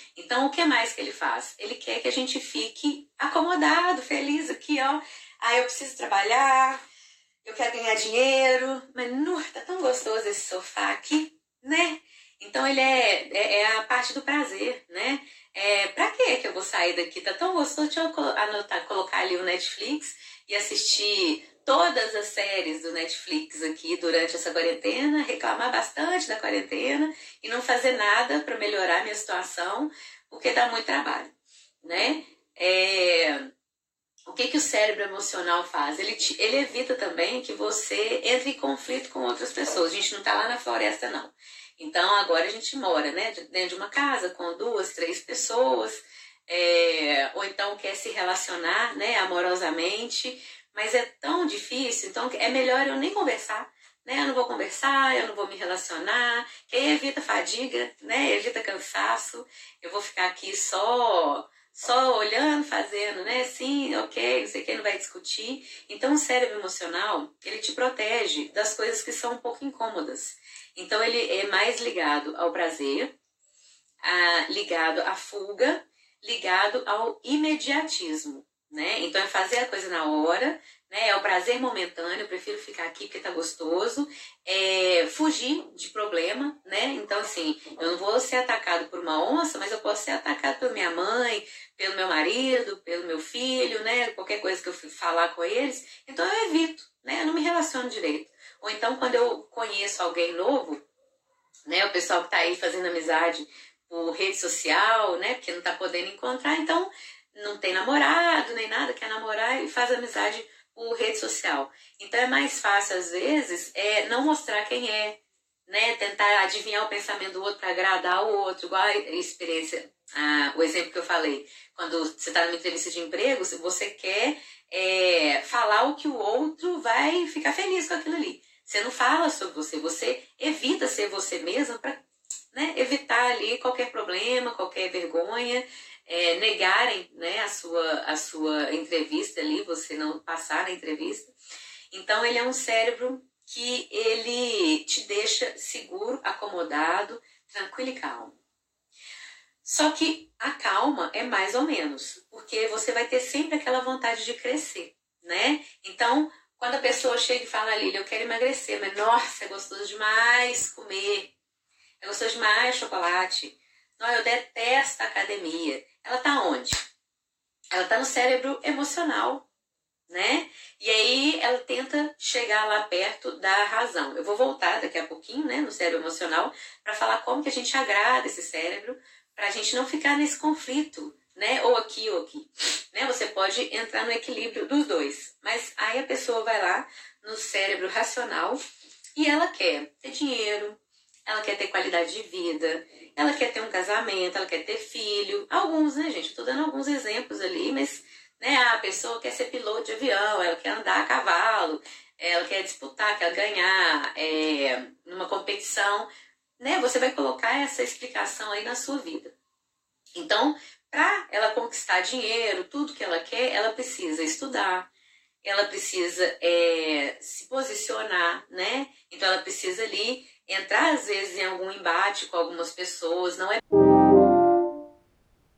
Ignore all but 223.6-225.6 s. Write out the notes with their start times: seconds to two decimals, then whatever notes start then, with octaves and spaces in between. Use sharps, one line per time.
223.73 F2 C3 G3 D#4 G4
224.14 D4 F4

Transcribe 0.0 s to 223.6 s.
Então, o que mais que ele faz? Ele quer que a gente fique acomodado, feliz aqui, ó. Ah, eu preciso trabalhar, eu quero ganhar dinheiro, mas nu, tá tão gostoso esse sofá aqui, né? Então, ele é, é, é a parte do prazer, né? É, pra que que eu vou sair daqui? Tá tão gostoso, deixa eu anotar, colocar ali o Netflix e assistir todas as séries do Netflix aqui durante essa quarentena, reclamar bastante da quarentena e não fazer nada para melhorar minha situação, porque dá muito trabalho, né? É, o que, que o cérebro emocional faz? Ele, te, ele evita também que você entre em conflito com outras pessoas. A gente não está lá na floresta, não. Então, agora a gente mora né, dentro de uma casa com duas, três pessoas, é, ou então quer se relacionar né, amorosamente, mas é tão difícil, então é melhor eu nem conversar, né? Eu não vou conversar, eu não vou me relacionar, que aí evita fadiga, né? Evita cansaço. Eu vou ficar aqui só só olhando, fazendo, né? Sim, ok, não sei quem não vai discutir. Então o cérebro emocional, ele te protege das coisas que são um pouco incômodas. Então ele é mais ligado ao prazer, a, ligado à fuga, ligado ao imediatismo né? Então é fazer a coisa na hora, né? É o prazer momentâneo, eu prefiro ficar aqui porque tá gostoso, é fugir de problema, né? Então assim, eu não vou ser atacado por uma onça, mas eu posso ser atacado pela minha mãe, pelo meu marido, pelo meu filho, né? Qualquer coisa que eu falar com eles, então eu evito, né? Eu não me relaciono direito. Ou então quando eu conheço alguém novo, né? O pessoal que tá aí fazendo amizade por rede social, né? Porque não tá podendo encontrar, então não tem namorado nem nada, quer namorar e faz amizade por rede social. Então é mais fácil, às vezes, é não mostrar quem é, né? Tentar adivinhar o pensamento do outro para agradar o outro, igual a experiência, ah, o exemplo que eu falei. Quando você está numa entrevista de emprego, você quer é, falar o que o outro vai ficar feliz com aquilo ali. Você não fala sobre você, você evita ser você mesma para né, evitar ali qualquer problema, qualquer vergonha é, negarem né, a, sua, a sua entrevista ali, você não passar na entrevista. Então, ele é um cérebro que ele te deixa seguro, acomodado, tranquilo e calmo. Só que a calma é mais ou menos, porque você vai ter sempre aquela vontade de crescer, né? Então, quando a pessoa chega e fala, Lili, eu quero emagrecer, mas nossa, é gostoso demais comer, é gostoso demais chocolate, não, eu detesto a academia. Ela tá onde? Ela tá no cérebro emocional, né? E aí ela tenta chegar lá perto da razão. Eu vou voltar daqui a pouquinho, né, no cérebro emocional, para falar como que a gente agrada esse cérebro, para a gente não ficar nesse conflito, né, ou aqui ou aqui. Né? Você pode entrar no equilíbrio dos dois. Mas aí a pessoa vai lá no cérebro racional e ela quer ter dinheiro, ela quer ter qualidade de vida, ela quer ter um casamento, ela quer ter filho. Alguns, né, gente? Estou dando alguns exemplos ali, mas né? A pessoa quer ser piloto de avião, ela quer andar a cavalo, ela quer disputar, quer ganhar é, numa competição. Né? Você vai colocar essa explicação aí na sua vida. Então, para ela conquistar dinheiro, tudo que ela quer, ela precisa estudar, ela precisa é, se posicionar, né? Então ela precisa ali entrar às vezes em algum embate com algumas pessoas, não é